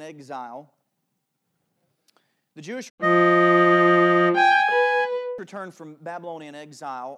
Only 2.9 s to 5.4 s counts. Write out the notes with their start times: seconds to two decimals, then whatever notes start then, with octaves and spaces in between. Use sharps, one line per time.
3.02 F3 D#5
4.37 G5 G#5
4.71 B4